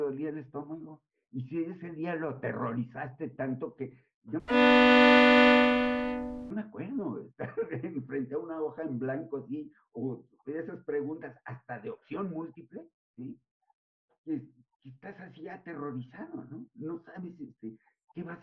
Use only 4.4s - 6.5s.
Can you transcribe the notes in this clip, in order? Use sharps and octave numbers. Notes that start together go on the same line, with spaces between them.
B3 D4